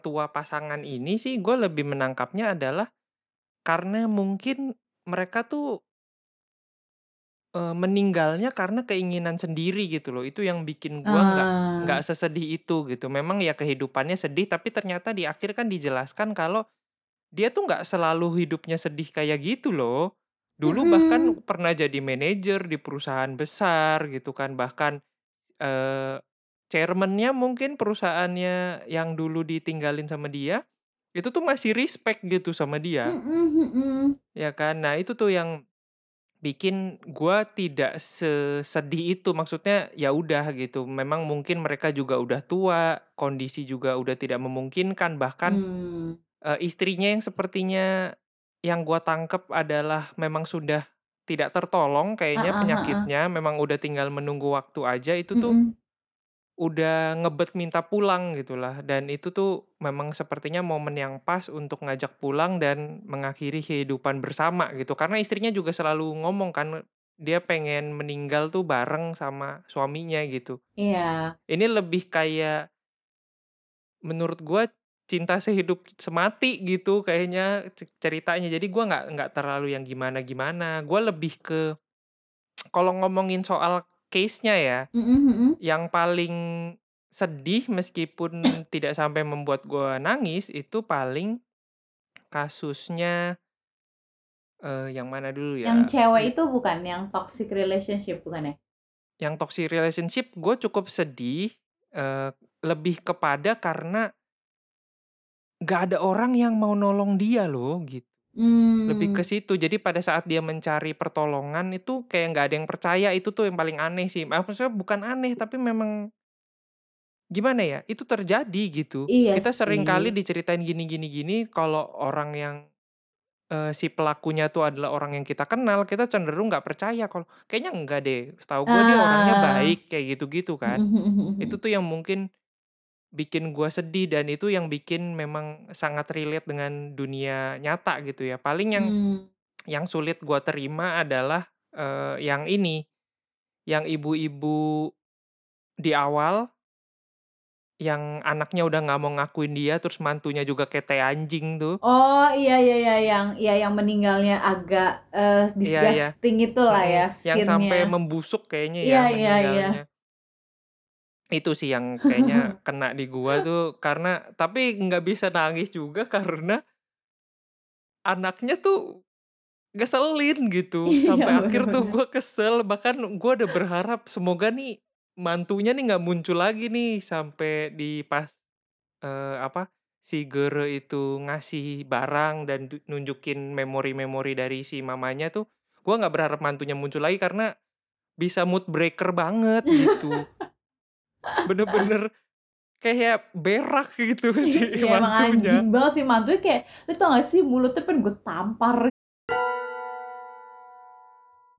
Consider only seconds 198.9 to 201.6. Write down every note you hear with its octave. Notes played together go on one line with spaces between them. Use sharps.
A#4 B4 F#5 A5 B5 F6 B6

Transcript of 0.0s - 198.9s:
tua pasangan ini sih gue lebih menangkapnya adalah karena mungkin mereka tuh eee, meninggalnya karena keinginan sendiri gitu loh. Itu yang bikin gua nggak nggak ah sesedih itu gitu. Memang ya kehidupannya sedih, tapi ternyata di akhir kan dijelaskan kalau dia tuh nggak selalu hidupnya sedih kayak gitu loh. Dulu bahkan pernah jadi manajer di perusahaan besar gitu kan, bahkan, eee, chairman-nya mungkin perusahaannya yang dulu ditinggalin sama dia, itu tuh masih respect gitu sama dia, mm-mm. ya kan. Nah itu tuh yang bikin gua tidak sesedih itu, maksudnya ya udah gitu, memang mungkin mereka juga udah tua, kondisi juga udah tidak memungkinkan, bahkan, Hmm. eee, istrinya yang sepertinya yang gua tangkep adalah memang sudah tidak tertolong kayaknya Heeh heeh. penyakitnya, memang udah tinggal menunggu waktu aja, itu tuh Mhm. Udah ngebet minta pulang gitulah. Dan itu tuh memang sepertinya momen yang pas untuk ngajak pulang dan mengakhiri kehidupan bersama gitu. Karena istrinya juga selalu ngomong kan, dia pengen meninggal tuh bareng sama suaminya gitu. Iya. Ini lebih kayak menurut gua cinta sehidup semati gitu kayaknya ce ceritanya. Jadi gua nggak nggak terlalu yang gimana-gimana. Gua lebih ke kalau ngomongin soal case-nya ya, Mhm mhm. yang paling sedih meskipun tidak sampai membuat gua nangis, itu paling kasusnya eee, yang mana dulu Yang ya? cewek Lu itu bukan? Yang toxic relationship bukan ya? Yang toxic relationship gue cukup sedih, eee, lebih kepada karena nggak ada orang yang mau nolong dia loh, gitu. Lebih ke Mmm. situ. Jadi pada saat dia mencari pertolongan itu kayak nggak ada yang percaya, itu tuh yang paling aneh sih. Ma maksudnya bukan aneh, tapi memang gimana ya, itu terjadi gitu. Iya Kita sering kali sih. diceritain gini gini gini, kalau orang yang, eee, si pelakunya tuh adalah orang yang kita kenal, kita cenderung nggak percaya kalau, "Kayaknya enggak deh, setahu gua dia orangnya Ah. baik," kayak gitu-gitu kan. Mhm mhm mhm Itu mhm. tuh yang mungkin bikin gua sedih dan itu yang bikin memang sangat relate dengan dunia nyata gitu ya. Paling yang Mmm. yang sulit gua terima adalah, eee, yang ini, yang ibu-ibu di awal yang anaknya udah nggak mau ngakuin dia, terus mantunya juga kayak tai anjing tuh. Oh, iya iya iya, yang iya yang meninggalnya agak, eee, Iya iya. disgusting itulah ya, Mhm, yang scene-nya. sampai membusuk kayaknya Iya ya iya iya. Itu sih yang kayaknya kena di gua tuh karena tapi nggak bisa nangis juga karena anaknya tuh ngeselin gitu. Iya, Sampai bener akhir tuh gua kesel, bahkan gua udah berharap semoga nih mantunya nih nggak muncul lagi nih sampai di pas, eee, apa, si Gere itu ngasih barang dan nunjukin memori-memori dari si mamanya tuh, gua nggak berharap mantunya muncul lagi karena bisa mood breaker banget gitu. Bener-bener kayak berak gitu si Iya, emang mantunya. anjing banget sih mantunya kayak lu tau gak sih mulutnya pengen gue tampar